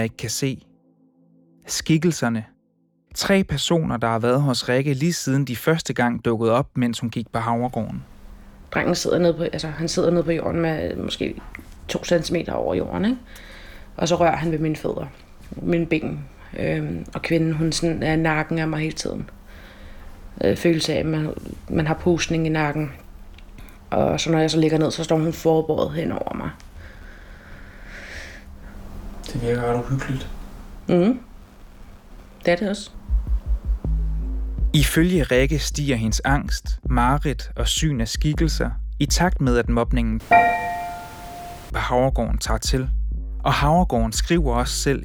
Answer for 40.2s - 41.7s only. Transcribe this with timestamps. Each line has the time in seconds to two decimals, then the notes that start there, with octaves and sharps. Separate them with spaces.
40.31 F5 A5 A#6 D7